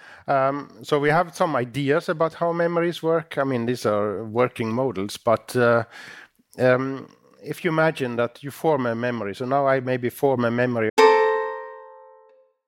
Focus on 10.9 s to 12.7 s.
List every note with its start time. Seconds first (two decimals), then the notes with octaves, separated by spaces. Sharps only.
10.98 A4 C5 A#5 D6